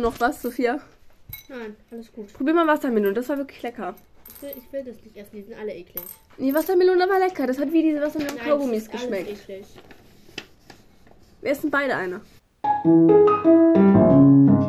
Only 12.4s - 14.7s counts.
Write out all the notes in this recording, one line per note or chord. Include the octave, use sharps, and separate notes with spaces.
G#5
E3
G#4
D#6
E4
G3
A#1
C#3
G#2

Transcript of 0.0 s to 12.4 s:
noch was, Sophia? Nein, alles gut. Probier mal Wassermelone, das war wirklich lecker. Ich will, ich will das nicht essen, die sind alle eklig. Nee, Wassermelone war lecker. Das hat wie diese Wassermelone Nein, Kaugummis das ist geschmeckt. Eklig. Wir essen beide eine.